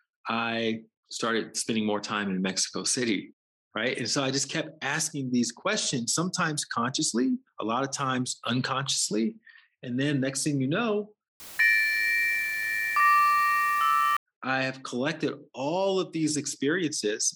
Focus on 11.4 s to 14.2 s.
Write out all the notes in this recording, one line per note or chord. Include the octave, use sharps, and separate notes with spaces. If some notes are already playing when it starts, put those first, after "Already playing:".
A6 A#6 D7
D6 A#6
E6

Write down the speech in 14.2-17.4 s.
I have collected all of these experiences.